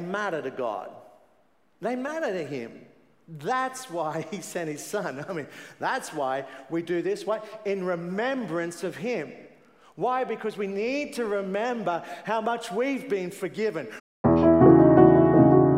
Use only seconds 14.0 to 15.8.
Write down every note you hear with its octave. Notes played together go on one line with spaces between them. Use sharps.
E2 E4
E4
C#3 F#4
E3
D#4
E2 F#4
E4
C#3 E3 D#4
F#4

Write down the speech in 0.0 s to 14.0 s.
matter to God. They matter to him. That's why he sent his son. I mean, that's why we do this. Why? In remembrance of him. Why? Because we need to remember how much we've been forgiven.